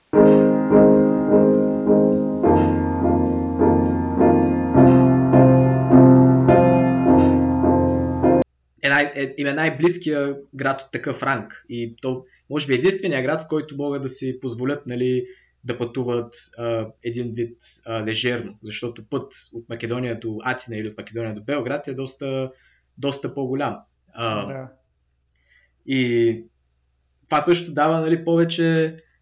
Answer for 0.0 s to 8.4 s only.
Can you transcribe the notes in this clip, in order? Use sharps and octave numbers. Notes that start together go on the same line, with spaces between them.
D#3 G#3 C4
D#3 G#3 C4
D#3 G#3 C4
D#3 G#3 C4
F2 D#3 A#3 F4
F2 D#3 A#3 F4
F2 D#3 A#3 F4
F2 D#3 A#3 F4
C2 C3 F3 C4 F4
C2 C3 F3 C4 F4
C2 C3 F3 C4 F4
C2 C3 F3 C4 F4
F2 D#3 C4 F4
F2 D#3 C4 F4
D#3 C4 F4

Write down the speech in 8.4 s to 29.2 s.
е, най, е, им е най-близкия град от такъв ранг. И то може би единствения град, в който могат да си позволят нали, да пътуват а, един вид а, лежерно, защото път от Македония до Атина или от Македония до Белград е доста, доста по-голям. А, да. И това също дава нали, повече,